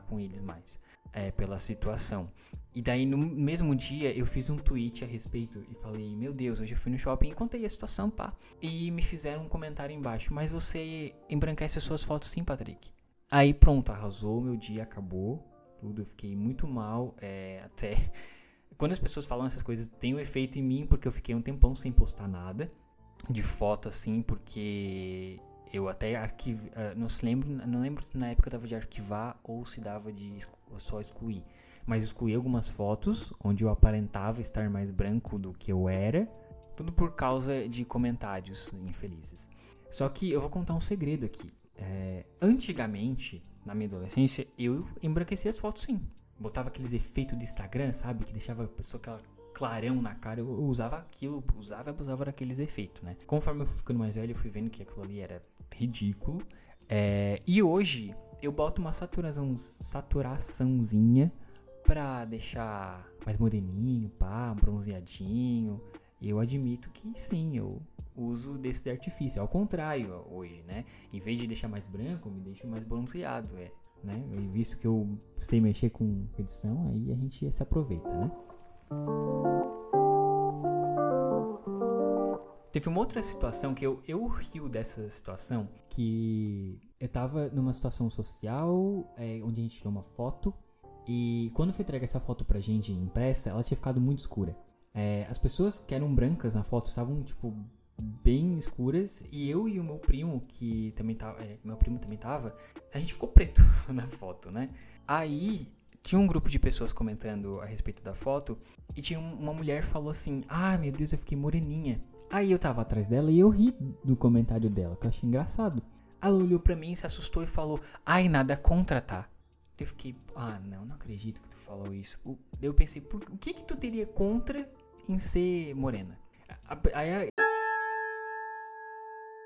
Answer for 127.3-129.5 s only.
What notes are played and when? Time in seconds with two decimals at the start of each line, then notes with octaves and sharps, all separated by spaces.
127.38 A4 G#5 A5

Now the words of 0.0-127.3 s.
com eles mais é, pela situação. E daí no mesmo dia eu fiz um tweet a respeito e falei: Meu Deus, hoje eu fui no shopping e contei a situação, pá. E me fizeram um comentário embaixo: Mas você embranquece as suas fotos sim, Patrick. Aí pronto, arrasou, meu dia acabou, tudo. Eu fiquei muito mal, é, até. Quando as pessoas falam essas coisas, tem um efeito em mim, porque eu fiquei um tempão sem postar nada de foto assim, porque eu até arquivo, uh, não se lembro, não lembro se na época dava de arquivar ou se dava de só excluir. Mas excluí algumas fotos onde eu aparentava estar mais branco do que eu era, tudo por causa de comentários infelizes. Só que eu vou contar um segredo aqui. É, antigamente, na minha adolescência, eu embranquecia as fotos sim. Botava aqueles efeitos do Instagram, sabe? Que deixava a pessoa aquela clarão na cara, eu usava aquilo, usava e abusava daqueles efeitos, né? Conforme eu fui ficando mais velho, eu fui vendo que aquilo ali era ridículo. É, e hoje eu boto uma saturação, saturaçãozinha pra deixar mais moreninho, pá, bronzeadinho. Eu admito que sim, eu uso desse artifício. Ao contrário, hoje, né? Em vez de deixar mais branco, me deixo mais bronzeado, é. Né? E visto que eu sei mexer com edição, aí a gente se aproveita, né? Teve uma outra situação que eu, eu rio dessa situação, que eu tava numa situação social, é, onde a gente tirou uma foto, e quando foi entregar essa foto pra gente impressa, ela tinha ficado muito escura. É, as pessoas que eram brancas na foto estavam, tipo, bem escuras, e eu e o meu primo, que também tava, é, meu primo também tava, a gente ficou preto na foto, né? Aí, tinha um grupo de pessoas comentando a respeito da foto, e tinha uma mulher falou assim, ah, meu Deus, eu fiquei moreninha. Aí eu tava atrás dela e eu ri do comentário dela, que eu achei engraçado. Ela olhou pra mim, se assustou e falou: Ai, nada contra, tá? Eu fiquei, ah, não, não acredito que tu falou isso. Eu pensei, por, o que que tu teria contra em ser morena? Aí